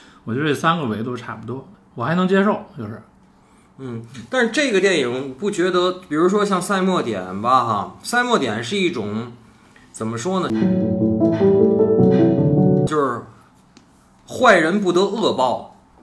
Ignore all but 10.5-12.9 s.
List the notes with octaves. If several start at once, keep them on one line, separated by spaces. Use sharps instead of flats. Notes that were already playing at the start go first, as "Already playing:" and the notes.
Already playing: A2
F#3
A2
A2
A2 E3 E4
E3 G3 G4
A2 A3 A4
A2 A3 A4
C3 F#3 F#4
E3 E4
D3 E3 D4
C3 F#3 F#4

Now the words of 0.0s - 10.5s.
我觉得这三个维度差不多，我还能接受，就是，嗯，但是这个电影不觉得，比如说像赛末点吧，哈，赛末点是一种怎么说呢？